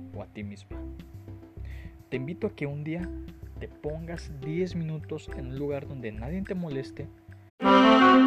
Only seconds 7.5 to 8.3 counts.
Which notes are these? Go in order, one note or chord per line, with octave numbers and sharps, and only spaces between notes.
G3 C4
A3
F#4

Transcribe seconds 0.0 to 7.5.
o a ti misma? Te invito a que un día te pongas 10 minutos en un lugar donde nadie te moleste